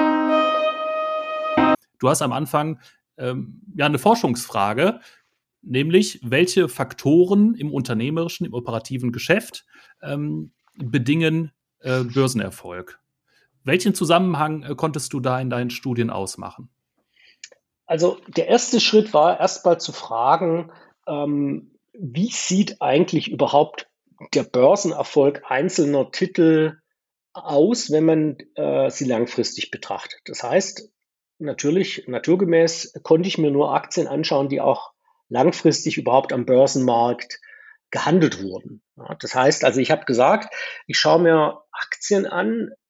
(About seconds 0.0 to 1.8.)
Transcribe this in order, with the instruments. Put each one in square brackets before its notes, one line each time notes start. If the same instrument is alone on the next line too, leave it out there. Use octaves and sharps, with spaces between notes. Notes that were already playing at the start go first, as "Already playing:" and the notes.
Already playing: [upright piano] C4 D#4
[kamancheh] D#5
D#5
[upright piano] C4 D#4